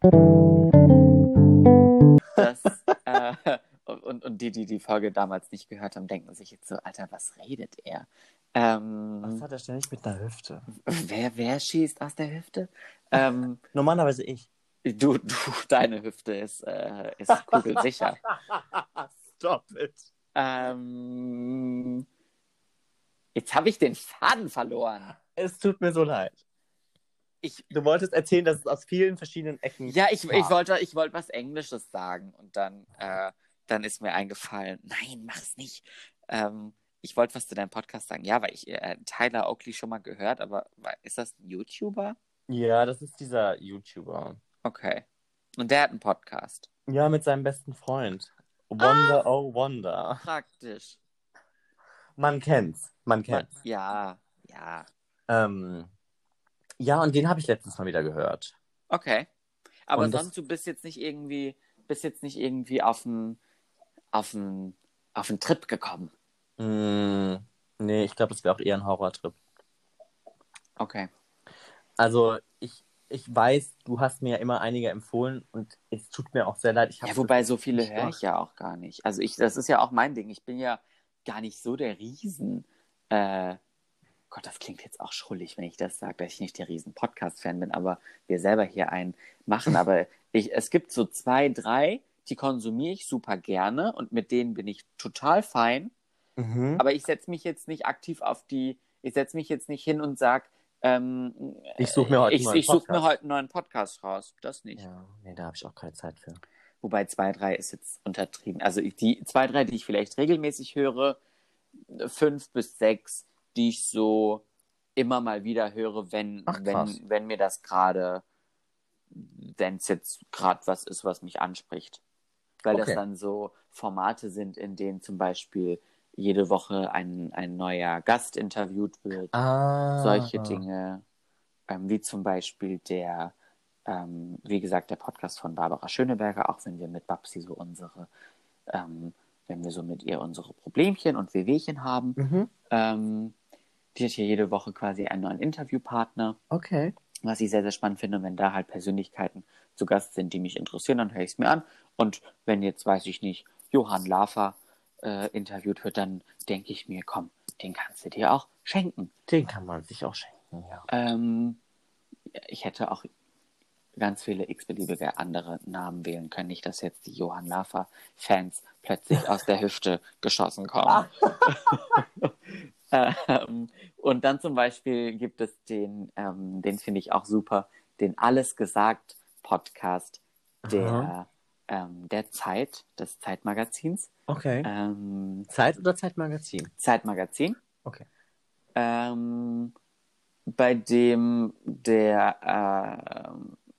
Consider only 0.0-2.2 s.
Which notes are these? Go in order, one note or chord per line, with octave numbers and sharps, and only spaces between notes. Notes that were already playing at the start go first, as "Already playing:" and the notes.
F#3
G2 D3 E3
F#2 D3 D4
C4
G2 D3
B3
D3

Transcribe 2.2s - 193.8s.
Das, äh, und, und die, die die Folge damals nicht gehört haben, denken sich jetzt so, Alter, was redet er? Ähm, Was hat er ständig mit einer Hüfte? wer, wer schießt aus der Hüfte? Ähm, Normalerweise ich. du, du, deine Hüfte ist, äh, ist kugelsicher. Stop it. ähm, jetzt habe ich den Faden verloren. Es tut mir so leid. Ich, Du wolltest erzählen, dass es aus vielen verschiedenen Ecken. Ja, ich, ich wollte, ich wollte was Englisches sagen und dann, äh, dann ist mir eingefallen, nein, mach's nicht. Ähm, ich wollte was zu deinem Podcast sagen. Ja, weil ich äh, Tyler Oakley schon mal gehört, aber ist das ein YouTuber? Ja, das ist dieser YouTuber. Okay. Und der hat einen Podcast. Ja, mit seinem besten Freund. Wonder oh Wonder. Praktisch. Man kennt's. Man kennt's. Ja, ja. Ähm, ja, und den habe ich letztens mal wieder gehört. Okay. Aber Und das- sonst, du bist jetzt nicht irgendwie, bist jetzt nicht irgendwie auf einen, auf einen, auf einen Trip gekommen. Mm, nee, ich glaube, das wäre auch eher ein Horrortrip. Okay. Also, ich, ich weiß, du hast mir ja immer einige empfohlen und es tut mir auch sehr leid. Ja, wobei so das viele höre ich ja auch gar nicht. Also ich, das ist ja auch mein Ding. Ich bin ja gar nicht so der Riesen. Äh, Gott, das klingt jetzt auch schrullig, wenn ich das sage, dass ich nicht der riesen Podcast-Fan bin, aber wir selber hier einen machen. Aber ich, es gibt so zwei, drei, die konsumiere ich super gerne und mit denen bin ich total fein. Mhm. Aber ich setze mich jetzt nicht aktiv auf die, ich setze mich jetzt nicht hin und sage, ähm, Ich suche mir heute ich, einen neuen ich suche mir Podcast. heute einen neuen Podcast raus. Das nicht. Ja, nee, da habe ich auch keine Zeit für. Wobei zwei, drei ist jetzt untertrieben. Also die zwei, drei, die ich vielleicht regelmäßig höre, fünf bis sechs, die ich so immer mal wieder höre, wenn, Ach, wenn, wenn mir das gerade, wenn es jetzt gerade was ist, was mich anspricht. Weil das Okay. dann so Formate sind, in denen zum Beispiel jede Woche ein, ein neuer Gast interviewt wird Ah. solche Dinge, ähm, wie zum Beispiel der, ähm, wie gesagt, der Podcast von Barbara Schöneberger, auch wenn wir mit Babsi so unsere, ähm, wenn wir so mit ihr unsere Problemchen und Wehwehchen haben. Mhm. Die hat hier jede Woche quasi einen neuen Interviewpartner, Okay. was ich sehr, sehr spannend finde. Und wenn da halt Persönlichkeiten zu Gast sind, die mich interessieren, dann höre ich es mir an. Und wenn jetzt, weiß ich nicht, Johann Lafer äh, interviewt wird, dann denke ich mir, komm, den kannst du dir auch schenken. Den kann man sich auch schenken, ja. Ähm, ich hätte auch ganz viele x-beliebige andere Namen wählen können. Nicht, dass jetzt die Johann Lafer-Fans plötzlich aus der Hüfte geschossen kommen. ähm, und dann zum Beispiel gibt es den, ähm, den finde ich auch super, den Alles gesagt Podcast der, ähm, der Zeit, des Zeitmagazins. Okay. Ähm, Zeit oder Zeitmagazin? Zeitmagazin. Okay. ähm, bei dem der, ähm,